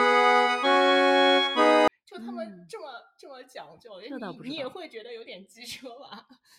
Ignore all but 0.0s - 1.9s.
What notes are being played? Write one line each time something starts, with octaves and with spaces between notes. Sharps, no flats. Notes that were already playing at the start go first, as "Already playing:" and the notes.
Already playing: B3 G#4 F#5 B5
D#6
C#4 F#4 G#5 C#6
B3 D#4 G#4 B5 D#6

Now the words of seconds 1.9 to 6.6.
就他们这么这么讲究，你你也会觉得有点机车吧？